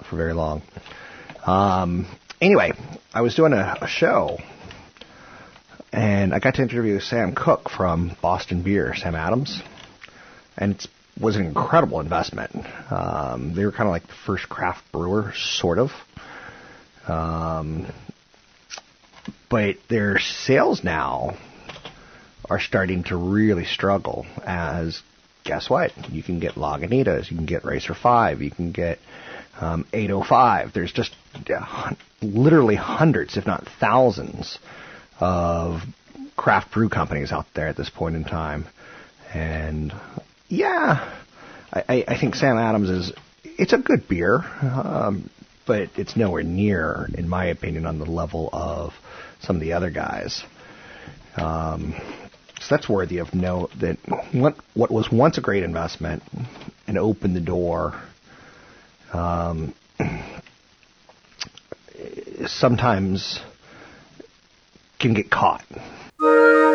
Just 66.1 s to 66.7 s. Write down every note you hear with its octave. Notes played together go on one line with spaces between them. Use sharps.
D#4 A#4 C#5 D#6
F6
D#6